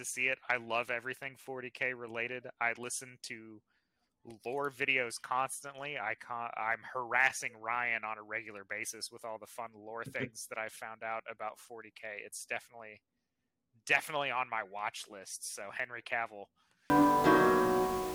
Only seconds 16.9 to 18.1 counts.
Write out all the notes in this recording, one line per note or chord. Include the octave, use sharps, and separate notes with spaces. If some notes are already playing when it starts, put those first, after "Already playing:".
Already playing: D3 G3 B3 D4 G4
B2 F#3 A#3 D#4 F#4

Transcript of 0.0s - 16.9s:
see it. I love everything 40k related. I listen to lore videos constantly. I con- I'm harassing Ryan on a regular basis with all the fun lore things that I found out about 40k. It's definitely definitely on my watch list. So Henry Cavill,